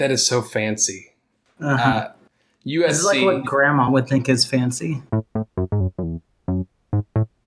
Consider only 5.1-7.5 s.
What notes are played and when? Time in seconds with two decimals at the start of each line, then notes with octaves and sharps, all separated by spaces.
5.12 A2
5.35 A2
5.57 F#2
5.72 G#2
5.80 F#2
5.98 F#2
6.03 E2
6.48 F#2
6.93 G#2
7.16 A2